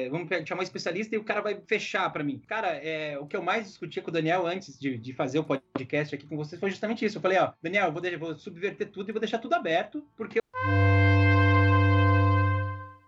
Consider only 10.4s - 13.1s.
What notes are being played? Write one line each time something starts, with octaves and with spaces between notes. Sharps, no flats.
G2 C5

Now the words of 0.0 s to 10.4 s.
É, vamos chamar o especialista e o cara vai fechar para mim. Cara, é, o que eu mais discutia com o Daniel antes de, de fazer o podcast aqui com vocês foi justamente isso. Eu falei, ó, Daniel, eu vou, vou subverter tudo e vou deixar tudo aberto, porque